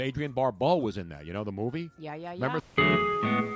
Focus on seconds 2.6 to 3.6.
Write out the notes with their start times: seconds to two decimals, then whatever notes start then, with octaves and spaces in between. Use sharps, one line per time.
2.78 E2 D3 F#3 A3 G#4
3.23 A2 G#3 B3